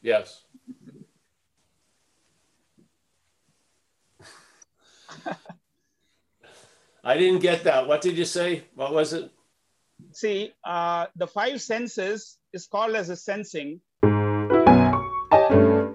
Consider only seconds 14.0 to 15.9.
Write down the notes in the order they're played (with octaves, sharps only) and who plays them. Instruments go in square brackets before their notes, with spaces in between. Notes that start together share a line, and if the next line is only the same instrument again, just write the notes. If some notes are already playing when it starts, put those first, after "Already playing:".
[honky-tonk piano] G#2
E4 F#4 B4
B1 F#2 B3 G#5
C#6
G4 C#5 D#5 G#5 A5
G2 A3 C#4